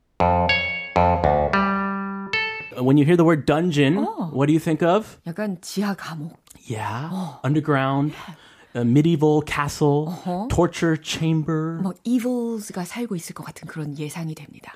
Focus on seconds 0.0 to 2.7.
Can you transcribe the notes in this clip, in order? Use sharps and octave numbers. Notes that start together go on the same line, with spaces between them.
F2
C#5
F2
D2
G3
A4